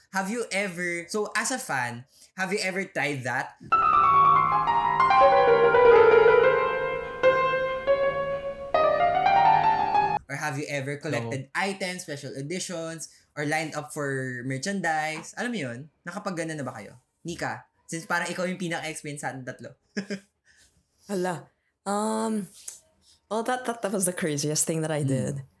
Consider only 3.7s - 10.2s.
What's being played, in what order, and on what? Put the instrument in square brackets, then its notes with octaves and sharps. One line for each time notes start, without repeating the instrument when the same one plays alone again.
[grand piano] E6
D#6
D6
C#6
C#6
D6
C6
G#5
A#5
B5
C6
G5
C#5
B4
A#4
A#4
B4
A#4
G#4
A4
A#4
B4
C5
C5
C#5
C#5
D#5
D5
F5
F#5
G5
A#5
A5
G#5
A5
G#5
G#5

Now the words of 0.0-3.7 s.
Have you ever, so as a fan, have you ever tried that?